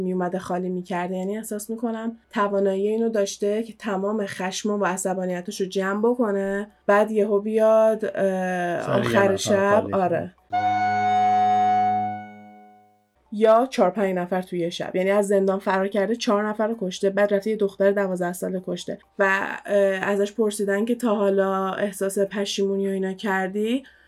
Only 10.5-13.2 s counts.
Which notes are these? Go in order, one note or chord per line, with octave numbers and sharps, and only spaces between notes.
G#2 F#5